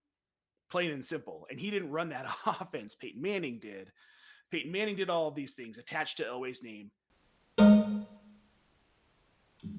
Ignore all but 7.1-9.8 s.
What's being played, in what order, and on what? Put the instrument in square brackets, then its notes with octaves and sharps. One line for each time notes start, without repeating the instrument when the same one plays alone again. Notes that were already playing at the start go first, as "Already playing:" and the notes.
[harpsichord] A#4 C5 D#5 F#5 A#5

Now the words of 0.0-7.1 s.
Plain and simple. And he didn't run that offense. Peyton Manning did. Peyton Manning did all of these things attached to Elway's name.